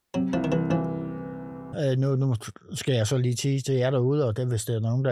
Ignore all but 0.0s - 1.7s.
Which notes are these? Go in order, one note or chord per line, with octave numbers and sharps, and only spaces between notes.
C3 F#3
C2 F3
D#3
C2 E3
E3 F3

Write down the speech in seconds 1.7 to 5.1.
Øh, nu, nu skal jeg så lige sige til jer derude, og det, hvis der er nogen, der